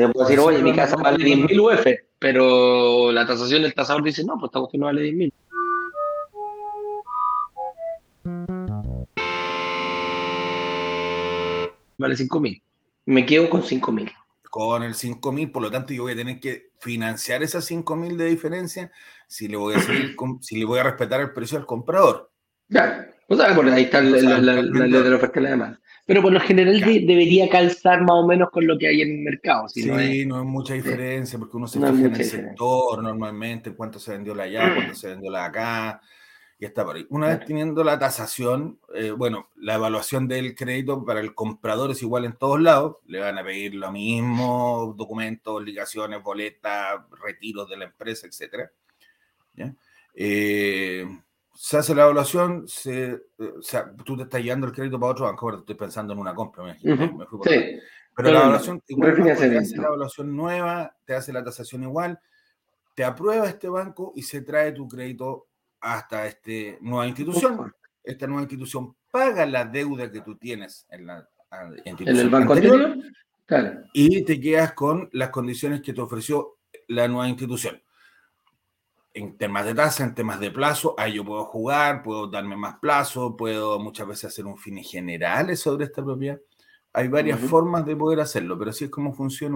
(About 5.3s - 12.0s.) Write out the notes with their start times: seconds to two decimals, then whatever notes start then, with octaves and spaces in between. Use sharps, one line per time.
5.52 F4 D6 F#6
5.94 D5 D#6
6.33 G#4 G#5
7.06 B5 D6 D#6
7.57 C5 F#5 G#5
7.74 E5
8.25 F3
8.49 F#3
8.68 G#2
8.84 B1
9.18 A4 C5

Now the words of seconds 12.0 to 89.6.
vale 5.000. Me quedo con 5.000 con el 5.000, por lo tanto yo voy a tener que financiar esas 5.000 de diferencia si le voy a si le voy a respetar el precio al comprador. Claro, o sea, ahí está la, ley de la oferta y la demanda. Pero por lo general debería calzar más o menos con lo que hay en el mercado. sí, no, es, mucha diferencia porque uno se fija en el sector normalmente, cuánto se vendió la allá, cuánto se vendió la acá y está por ahí. Una vez teniendo la tasación, eh, bueno, la evaluación del crédito para el comprador es igual en todos lados, le van a pedir lo mismo, documentos, obligaciones, boletas, retiros de la empresa, etc. ¿Ya? Eh, se hace la evaluación, se, eh, o sea, tú te estás llevando el crédito para otro banco, ahora estoy pensando en una compra, me, fui por sí. Pero la evaluación, igual te hace la evaluación nueva, te hace la tasación igual, te aprueba este banco y se trae tu crédito hasta esta nueva institución. Esta nueva institución paga la deuda que tú tienes en la institución. ¿En el banco anterior? Claro. Y te quedas con las condiciones que te ofreció la nueva institución. En temas de tasa, en temas de plazo, ahí yo puedo jugar, puedo darme más plazo, puedo muchas veces hacer un fines generales sobre esta propiedad. Hay varias formas de poder hacerlo, pero así es como funciona